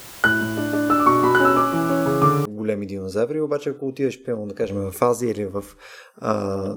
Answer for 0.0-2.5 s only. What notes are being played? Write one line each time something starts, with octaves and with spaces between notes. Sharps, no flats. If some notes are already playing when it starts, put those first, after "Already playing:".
A2 F#6
A2
D4
D4
D4 E6
D6
B2 C#6
B2 B5
F#6
C#4 E6
C#4 D6
E3
C#4
C#3
D3 D6